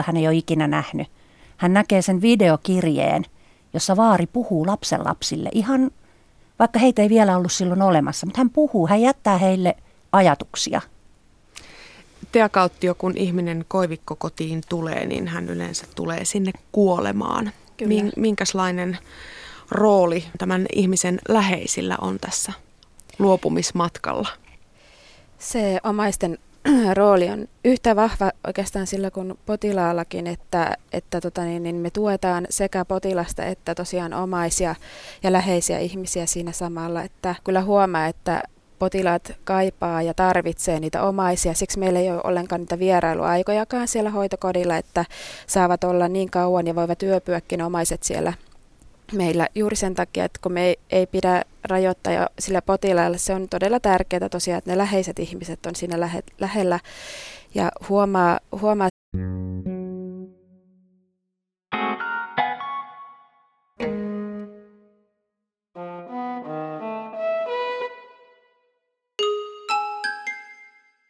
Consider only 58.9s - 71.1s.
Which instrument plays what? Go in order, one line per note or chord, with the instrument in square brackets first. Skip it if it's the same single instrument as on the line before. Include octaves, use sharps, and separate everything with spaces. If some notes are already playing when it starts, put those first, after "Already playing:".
[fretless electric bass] F#2
F#3
[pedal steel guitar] G#3 A3 C4 F#4 G#4
A#5 F6 F#6
B3 F5 F#5 G#5
C#6
[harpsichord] D#2 D#3 [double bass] G#3
[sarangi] F3
B3
D#3
A3
E5
B4
[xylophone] G#4 D#6
G#5 A5 E6
G6 G#6
C7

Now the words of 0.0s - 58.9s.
hän ei ole ikinä nähnyt. Hän näkee sen videokirjeen, jossa vaari puhuu lapsenlapsille ihan, vaikka heitä ei vielä ollut silloin olemassa, mutta hän puhuu, hän jättää heille ajatuksia. Tea Kauttio, kun ihminen koivikko kotiin tulee, niin hän yleensä tulee sinne kuolemaan. Kyllä. Minkälainen rooli tämän ihmisen läheisillä on tässä luopumismatkalla? Se omaisten rooli on yhtä vahva oikeastaan sillä kuin potilaallakin, että, että tota niin, niin me tuetaan sekä potilasta että tosiaan omaisia ja läheisiä ihmisiä siinä samalla. Että kyllä huomaa, että potilaat kaipaa ja tarvitsee niitä omaisia. Siksi meillä ei ole ollenkaan niitä vierailuaikojakaan siellä hoitokodilla, että saavat olla niin kauan ja voivat yöpyäkin omaiset siellä meillä juuri sen takia, että kun me ei, ei pidä rajoittaa ja sillä potilaalla se on todella tärkeää tosiaan, että ne läheiset ihmiset on siinä lähe, lähellä ja huomaa, huomaa